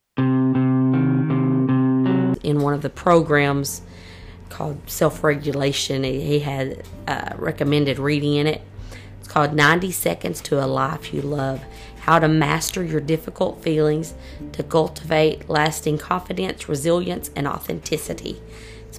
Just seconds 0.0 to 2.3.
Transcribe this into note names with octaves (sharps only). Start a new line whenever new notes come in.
C3
C3
D#3
C3
C3
F#3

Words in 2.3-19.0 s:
in one of the programs called Self Regulation. He had uh, recommended reading in it. It's called 90 Seconds to a Life You Love How to Master Your Difficult Feelings to Cultivate Lasting Confidence, Resilience, and Authenticity. It's